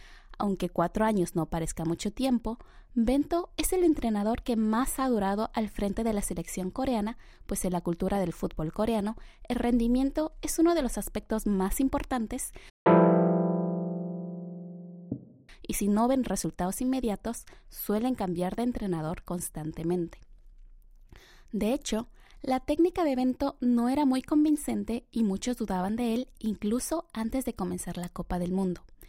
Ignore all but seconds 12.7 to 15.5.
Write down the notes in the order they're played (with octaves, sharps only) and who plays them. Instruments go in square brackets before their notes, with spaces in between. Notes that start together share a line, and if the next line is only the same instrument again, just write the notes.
[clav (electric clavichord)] F3 G3 E4 A4 B4